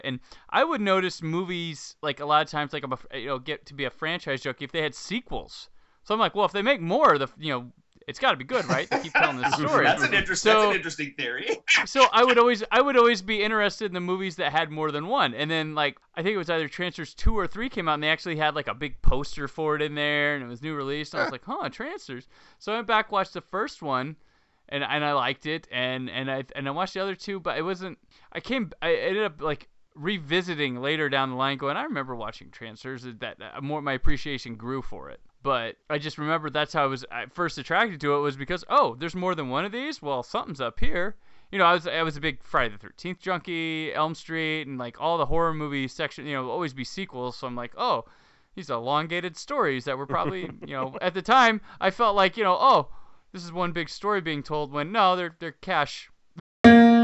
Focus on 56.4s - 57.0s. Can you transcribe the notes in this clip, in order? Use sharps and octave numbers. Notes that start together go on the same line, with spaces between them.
A#3